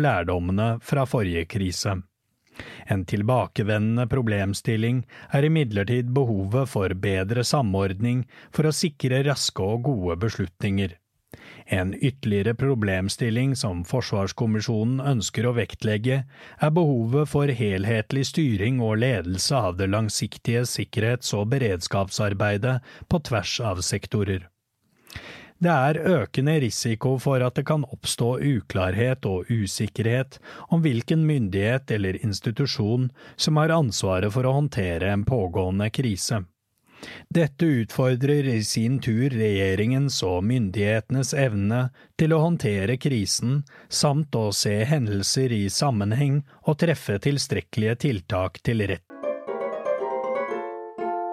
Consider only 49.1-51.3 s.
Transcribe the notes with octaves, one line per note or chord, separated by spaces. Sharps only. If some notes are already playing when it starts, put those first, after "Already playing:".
Already playing: C#4 E4 B4
C5 D5
E4 G4 A#4 B4 C#5
B4 C#5
C#5 D#5
C5 D5
E4 G4 A#4 C5
C5
C5
B4 C#5
F4 A4
F4 A4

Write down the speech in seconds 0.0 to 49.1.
lærdommene fra forrige krise. En tilbakevendende problemstilling er imidlertid behovet for bedre samordning for å sikre raske og gode beslutninger. En ytterligere problemstilling som Forsvarskommisjonen ønsker å vektlegge, er behovet for helhetlig styring og ledelse av det langsiktige sikkerhets- og beredskapsarbeidet på tvers av sektorer. Det er økende risiko for at det kan oppstå uklarhet og usikkerhet om hvilken myndighet eller institusjon som har ansvaret for å håndtere en pågående krise. Dette utfordrer i sin tur regjeringens og myndighetenes evne til å håndtere krisen, samt å se hendelser i sammenheng og treffe tilstrekkelige tiltak til rett